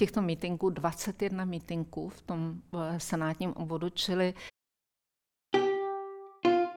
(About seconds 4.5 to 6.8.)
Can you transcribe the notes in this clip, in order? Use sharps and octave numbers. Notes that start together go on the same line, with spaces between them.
G4
F4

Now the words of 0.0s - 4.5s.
těchto mítinků, 21 mítinků v tom eh, senátním obvodu, čili